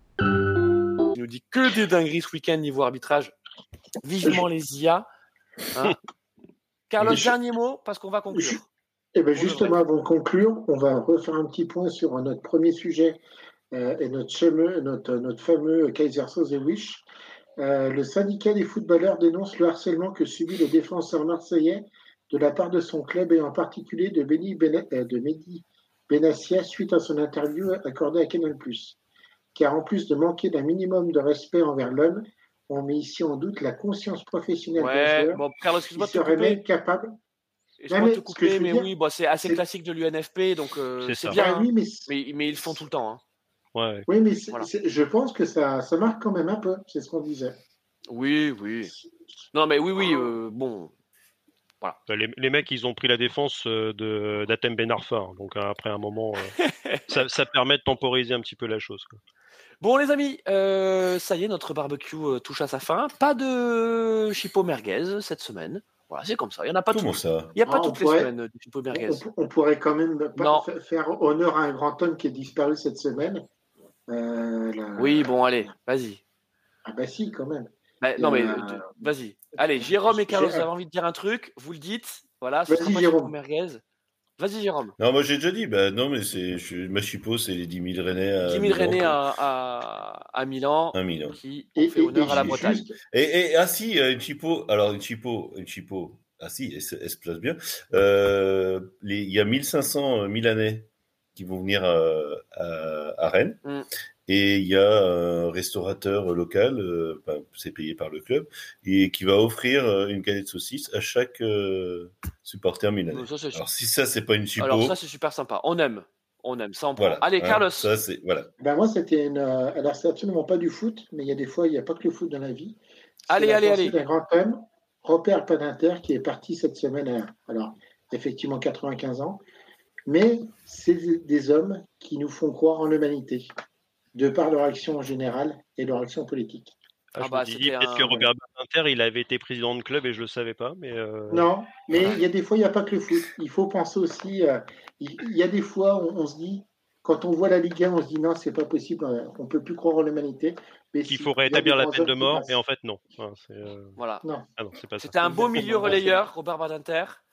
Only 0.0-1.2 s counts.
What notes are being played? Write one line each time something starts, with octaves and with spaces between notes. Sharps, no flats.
G2 G4 E6 F#6
F4
E4 G4